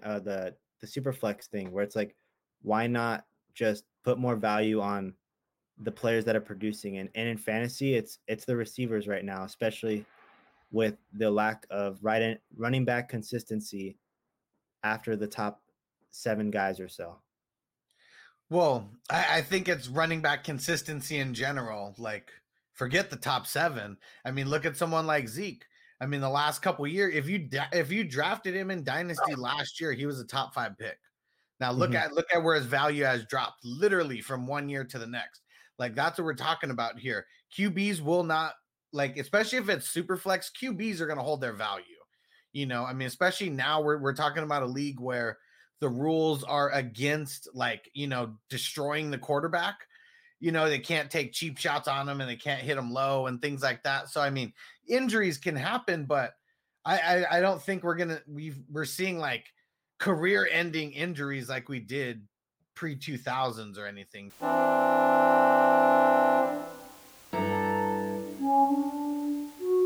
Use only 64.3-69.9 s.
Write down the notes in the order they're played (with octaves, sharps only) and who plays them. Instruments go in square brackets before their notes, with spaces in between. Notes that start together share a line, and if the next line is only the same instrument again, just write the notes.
[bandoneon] E3 C4 D4
[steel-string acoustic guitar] G2 E4 A4 A#5
[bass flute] C#4
D4
F#4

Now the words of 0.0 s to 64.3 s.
uh, the the super flex thing where it's like, why not just put more value on the players that are producing and, and in fantasy it's it's the receivers right now especially with the lack of right in, running back consistency after the top seven guys or so Well, I, I think it's running back consistency in general. Like, forget the top seven. I mean, look at someone like Zeke. I mean, the last couple years, if you if you drafted him in dynasty last year, he was a top five pick. Now look Mhm. at look at where his value has dropped, literally from one year to the next. Like that's what we're talking about here. QBs will not like, especially if it's super flex. QBs are going to hold their value. You know, I mean, especially now we're we're talking about a league where the rules are against like you know destroying the quarterback. You know, they can't take cheap shots on them and they can't hit them low and things like that. So I mean, injuries can happen, but I I, I don't think we're gonna we've we're seeing like career ending injuries like we did pre 2000s or anything.